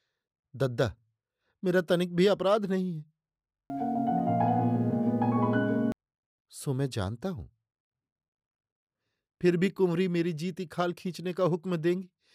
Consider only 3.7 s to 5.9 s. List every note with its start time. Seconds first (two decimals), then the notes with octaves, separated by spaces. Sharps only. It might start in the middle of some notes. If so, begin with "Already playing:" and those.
Already playing: C#3 F5
3.80 A#3 F#5
3.95 C#3 F5
4.07 F3 F#5
4.17 D#5
4.27 A#2 F5
4.40 G#5
4.43 B3 F#5
4.58 A#2
4.74 G#3
4.90 A#2
5.07 B3
5.22 A#2 G#5
5.32 C#6
5.37 G#3
5.42 B5
5.53 C#3 F#6
5.69 A#3